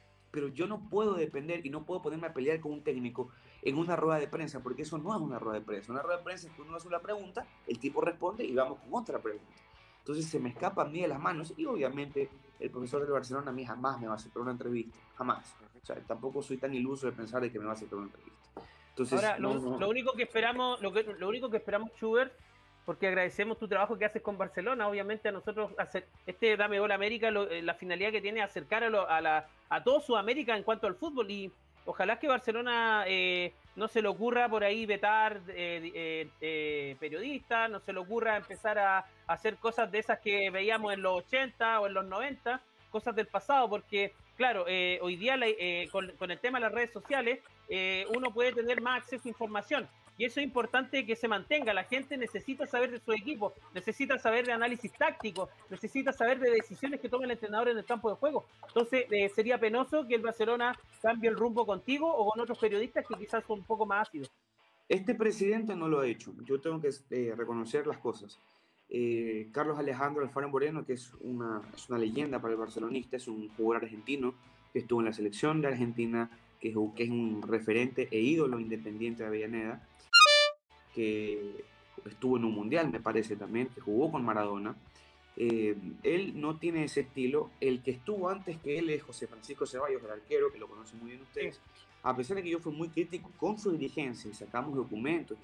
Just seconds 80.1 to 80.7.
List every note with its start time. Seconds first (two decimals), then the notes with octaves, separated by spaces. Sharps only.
80.14 F6
80.20 D#6
80.26 D5